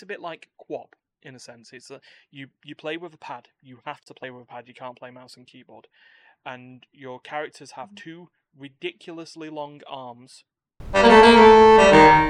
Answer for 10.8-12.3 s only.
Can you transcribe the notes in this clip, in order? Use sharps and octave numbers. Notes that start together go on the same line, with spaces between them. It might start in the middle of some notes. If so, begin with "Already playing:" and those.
G3
A#3
A3
A#3
A3
G3
D#3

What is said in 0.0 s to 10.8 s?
a bit like QWOP in a sense. It's that you you play with a pad. You have to play with a pad. You can't play mouse and keyboard, and your characters have mm-hmm. two ridiculously long arms